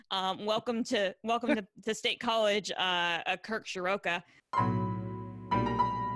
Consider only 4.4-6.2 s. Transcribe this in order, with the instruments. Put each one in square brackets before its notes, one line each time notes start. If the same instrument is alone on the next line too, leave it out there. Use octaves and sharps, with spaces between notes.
[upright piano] C6
[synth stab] B1 A2 F#3 [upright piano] B5
[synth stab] B1 A#2 G3 [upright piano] B5
[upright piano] A#5
B5